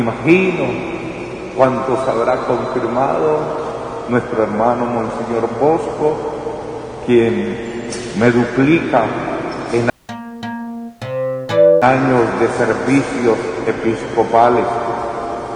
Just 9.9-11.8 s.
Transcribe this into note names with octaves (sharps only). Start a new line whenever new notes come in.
A#3
A#3
C3
E3 B4 D5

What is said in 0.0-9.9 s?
imagino cuántos habrá confirmado nuestro hermano Monseñor Bosco, quien me duplica en